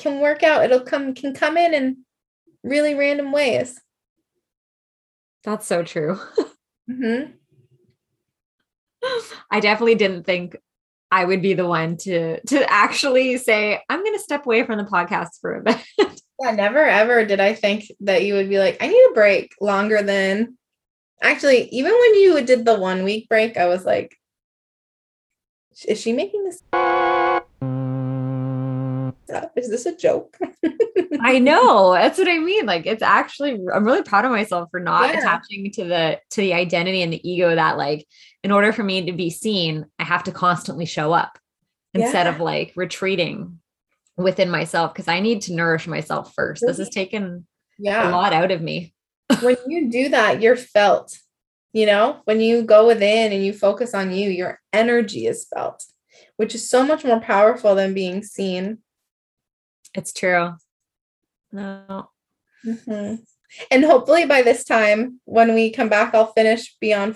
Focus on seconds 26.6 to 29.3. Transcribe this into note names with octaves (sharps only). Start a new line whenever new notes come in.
F4 B4 C5 F#5 G#5 C#6
C3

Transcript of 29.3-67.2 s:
up? Is this a joke? I know. That's what I mean. Like it's actually I'm really proud of myself for not Yeah. attaching to the to the identity and the ego that like in order for me to be seen, I have to constantly show up instead of like retreating within myself because I need to nourish myself first. This has taken a lot out of me. When you do that, you're felt. You know, when you go within and you focus on you, your energy is felt, which is so much more powerful than being seen. It's true. No. Mhm. And hopefully by this time, when we come back, I'll finish Beyond